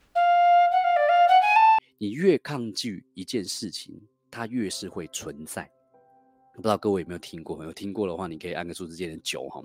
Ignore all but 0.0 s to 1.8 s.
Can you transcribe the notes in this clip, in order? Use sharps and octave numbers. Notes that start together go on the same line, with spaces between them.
F5
F#5
F5
D5
F5
F#5
G#5
A5